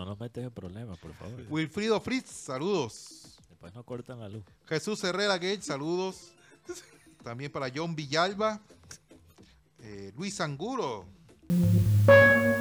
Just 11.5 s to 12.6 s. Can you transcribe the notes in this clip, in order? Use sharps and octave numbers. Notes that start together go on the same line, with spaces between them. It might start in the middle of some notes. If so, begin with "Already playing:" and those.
Already playing: F3
G#2
G#2
A#3 C#5
A#3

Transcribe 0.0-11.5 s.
nos metes en problemas, por favor. Wilfrido Fritz, saludos. Después no cortan la luz. Jesús Herrera Gate, saludos. También para John Villalba. Eh, Luis Angulo,